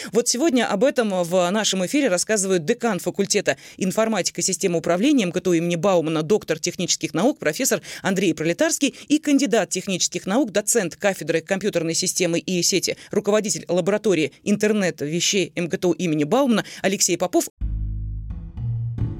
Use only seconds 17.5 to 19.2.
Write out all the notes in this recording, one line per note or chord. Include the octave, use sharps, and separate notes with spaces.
G#1
E3
A#2
A2 D4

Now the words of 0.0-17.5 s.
Вот сегодня об этом в нашем эфире рассказывает декан факультета информатика и системы управления МКТУ имени Баумана, доктор технических наук, профессор Андрей Пролетарский и кандидат технических наук, доцент кафедры компьютерной системы и сети, руководитель лаборатории интернета вещей МГТУ имени Баумана Алексей Попов.